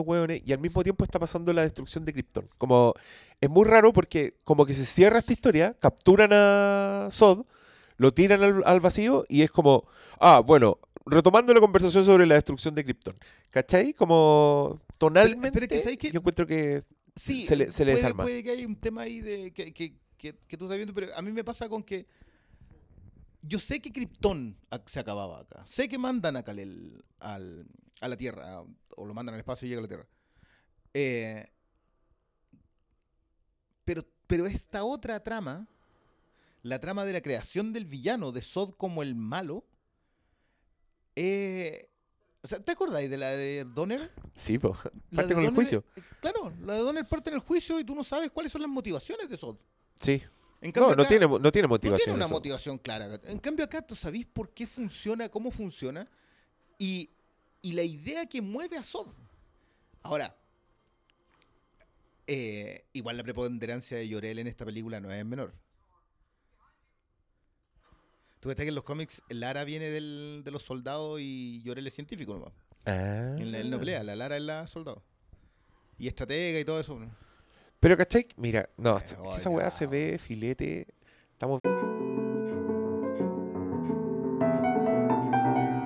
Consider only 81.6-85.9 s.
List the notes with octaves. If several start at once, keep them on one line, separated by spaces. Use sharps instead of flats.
F#3 B4
A3
C3
A3
A3
F#2
A3
F#2
A3 C5
F#3
A3
F#2
E2
A3
C3
C3
E2 E5
E2
F#5
A3
E5
B2
C2 A5
B2
G5
C2
F#5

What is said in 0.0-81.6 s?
weones y al mismo tiempo está pasando la destrucción de Krypton. Como es muy raro porque como que se cierra esta historia, capturan a Sod, lo tiran al, al vacío y es como, ah, bueno, retomando la conversación sobre la destrucción de Krypton. ¿Cachai? Como tonalmente, yo encuentro que Sí, se le, se le desarma. puede que haya un tema ahí de que, que, que, tú estás viendo, pero a mí me pasa con que yo sé que Krypton se acababa acá. Sé que mandan a Kal-El al, a la Tierra, o lo mandan al espacio y llega a la Tierra. Eh, pero, pero esta otra trama, la trama de la creación del villano, de Sod como el malo, eh, o sea, ¿te acordáis de la de Donner? Sí. La parte con el juicio. Claro, la de Donner parte en el juicio y tú no sabes cuáles son las motivaciones de Sod. Sí. En No, no acá- tiene, no tiene no motivación. tiene una eso. motivación clara. En cambio acá tú sabés por qué funciona, cómo funciona y, y la idea que mueve a Sod. Ahora, eh, igual la preponderancia de Llorel en esta película no es menor. Tú ves que en los cómics Lara viene del- de los soldados y Llorel es científico nomás. Ah. Él, él no pelea, la Lara es la soldado. Y estratega y todo eso. Pero, ¿cachai? Mira, no, Eh, es que oh, esa weá se ve filete. Estamos